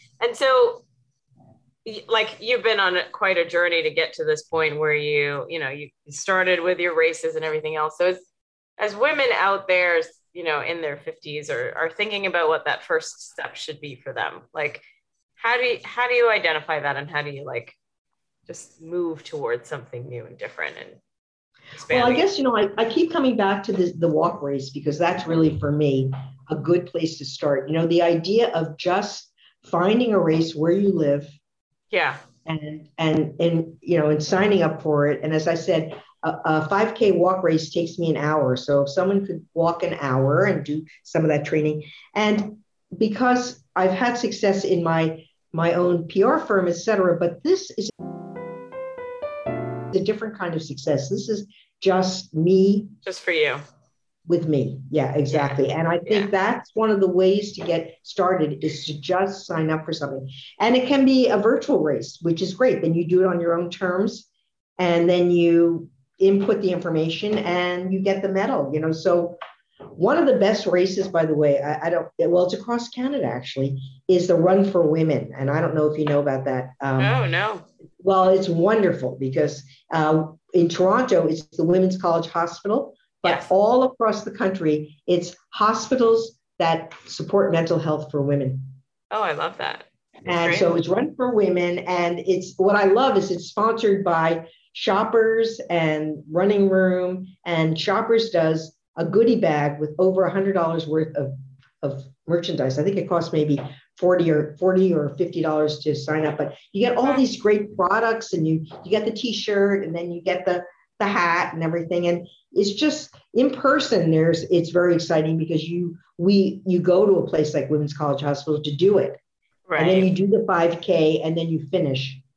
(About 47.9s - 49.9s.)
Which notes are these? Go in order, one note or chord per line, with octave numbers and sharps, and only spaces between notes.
E3 G3 C4 F4
B4
C5
B4
D5
B2 A3 D4 F4 E5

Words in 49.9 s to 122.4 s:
a different kind of success. This is just me. Just for you. With me. Yeah, exactly. Yeah. And I think yeah. that's one of the ways to get started is to just sign up for something. And it can be a virtual race, which is great. Then you do it on your own terms and then you input the information and you get the medal, you know. So one of the best races, by the way, I, I, don't, well, it's across Canada actually, is the Run for Women. And I don't know if you know about that. Um, oh, no. Well, it's wonderful because uh, in Toronto, it's the Women's College Hospital, but yes. all across the country, it's hospitals that support mental health for women. Oh, I love that. That's and great. so it's run for women. And it's what I love is it's sponsored by Shoppers and Running Room. And Shoppers does a goodie bag with over $100 worth of, of merchandise. I think it costs maybe 40 or 40 or 50 dollars to sign up, but you get all these great products and you you get the t-shirt and then you get the the hat and everything. And it's just in person, there's it's very exciting because you we you go to a place like Women's College Hospital to do it. Right. And then you do the 5K and then you finish.